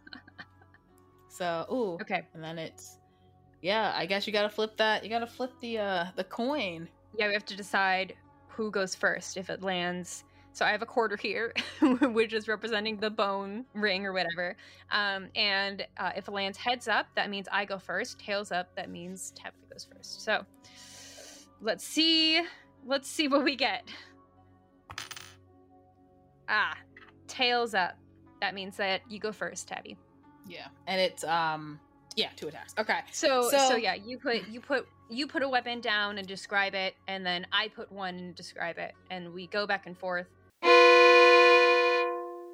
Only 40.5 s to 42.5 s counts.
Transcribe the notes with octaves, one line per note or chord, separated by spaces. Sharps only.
F4 B4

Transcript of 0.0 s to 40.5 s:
So, ooh. Okay, And then it's yeah, I guess you gotta flip that you gotta flip the uh the coin. yeah, we have to decide who goes first if it lands. So I have a quarter here, which is representing the bone ring or whatever. Um, and uh, if it lands heads up, that means I go first. Tails up, that means Tabitha goes first. So let's see. Let's see what we get. Ah, tails up. That means that you go first, Tabby. Yeah. And it's um yeah, two attacks. Okay. So, so So- yeah, you put you put you put a weapon down and describe it, and then I put one and describe it, and we go back and forth,